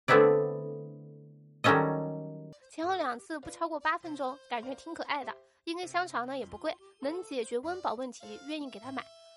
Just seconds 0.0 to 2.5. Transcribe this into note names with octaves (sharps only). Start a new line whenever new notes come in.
D3 A3 B3 C4 E4 D5
D#3 F#3 G3 C#4 A4 D#5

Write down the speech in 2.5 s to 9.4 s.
前后两次不超过八分钟，感觉挺可爱的。一根香肠呢也不贵，能解决温饱问题，愿意给他买。